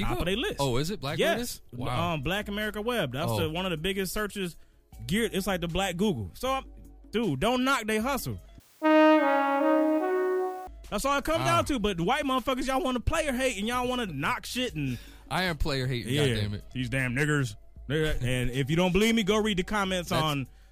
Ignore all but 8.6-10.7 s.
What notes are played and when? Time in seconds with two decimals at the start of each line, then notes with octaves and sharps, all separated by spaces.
8.84 D#4
9.22 C#4
9.61 D#4
10.01 F#4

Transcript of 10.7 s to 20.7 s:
That's all it comes Ah. down to. But the white motherfuckers, y'all want to player hate and y'all want to knock shit and Iron player hating, yeah, goddamn it. these damn niggers. And if you don't believe me, go read the comments That's- on